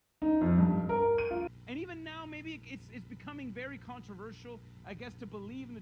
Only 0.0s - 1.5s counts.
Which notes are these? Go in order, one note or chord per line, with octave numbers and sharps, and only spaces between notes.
D#4
F2
G2
A#4
D#7
F4